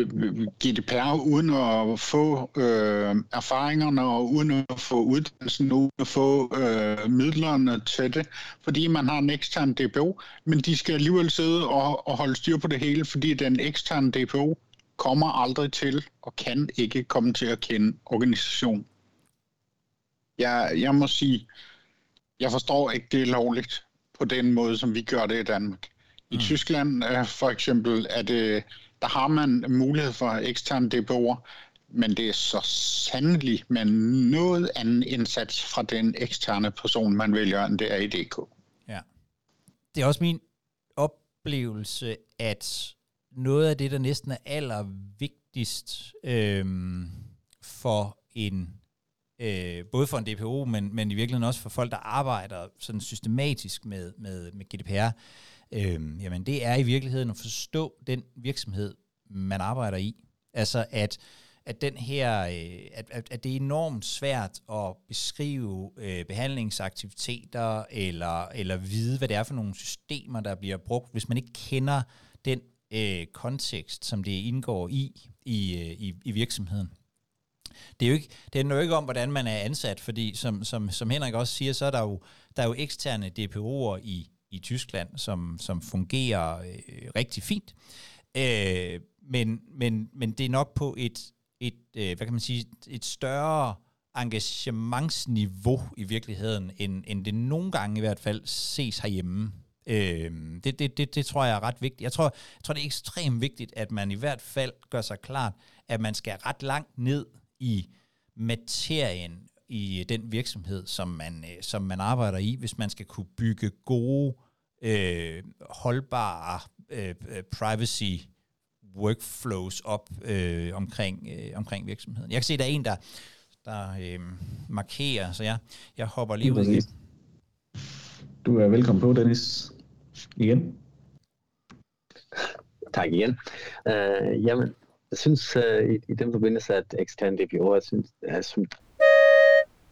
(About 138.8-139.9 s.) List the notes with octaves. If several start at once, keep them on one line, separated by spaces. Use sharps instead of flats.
C#5 D#5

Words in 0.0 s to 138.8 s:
GDPR uden at få øh, erfaringerne og uden at få uddannelsen, uden at få øh, midlerne til det, fordi man har en ekstern DPO, men de skal alligevel sidde og, og holde styr på det hele, fordi den eksterne DPO kommer aldrig til og kan ikke komme til at kende organisation. Jeg, jeg må sige, jeg forstår ikke, det er lovligt på den måde, som vi gør det i Danmark. I mm. Tyskland øh, for eksempel er det der har man mulighed for eksterne DBO'er, men det er så sandelig med noget anden indsats fra den eksterne person, man vælger, end det er i DK. Ja. Det er også min oplevelse, at noget af det, der næsten er allervigtigst øhm, for en øh, både for en DPO, men, men i virkeligheden også for folk, der arbejder sådan systematisk med, med, med GDPR, øh, jamen det er i virkeligheden at forstå den virksomhed, man arbejder i. Altså at, at den her, øh, at, at, at det er enormt svært at beskrive øh, behandlingsaktiviteter, eller, eller vide, hvad det er for nogle systemer, der bliver brugt, hvis man ikke kender den øh, kontekst, som det indgår i, i, øh, i, i virksomheden. Det er jo ikke, det handler jo ikke om, hvordan man er ansat, fordi som, som, som Henrik også siger, så er der jo, der er jo eksterne DPO'er i, i Tyskland, som, som fungerer øh, rigtig fint. Øh, men, men, men det er nok på et, et, øh, hvad kan man sige, et større engagementsniveau i virkeligheden, end, end det nogle gange i hvert fald ses herhjemme. Øh, det, det, det, det tror jeg er ret vigtigt. Jeg tror, jeg tror, det er ekstremt vigtigt, at man i hvert fald gør sig klart, at man skal ret langt ned i materien i den virksomhed, som man, øh, som man arbejder i, hvis man skal kunne bygge gode, øh, holdbare øh, privacy workflows op øh, omkring, øh, omkring virksomheden. Jeg kan se, at der er en, der, der øh, markerer, så jeg, jeg hopper lige ud. Du er velkommen på, Dennis. Igen. Tak igen. Uh, jamen, jeg synes uh, i, i den forbindelse, at ekstern DPO jeg synes, er, som